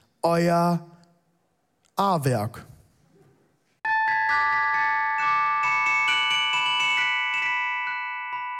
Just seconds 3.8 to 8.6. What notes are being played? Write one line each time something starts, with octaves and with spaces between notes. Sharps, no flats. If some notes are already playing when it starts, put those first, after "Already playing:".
A5 A6
G#6 B6
D6 F#6 G#6 B6
G#6 B6
A5 A6 C#7
D6 F#6 C#7 E7
B5 C#7 E7
C#7 E7
F#6 D7 F#7
D7 F#7
B5 E7
F#7
C#7 E7
E7
F#6 B6 D7
E7
B5 B6 D7
F#6
B5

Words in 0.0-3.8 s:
euer A-Werk.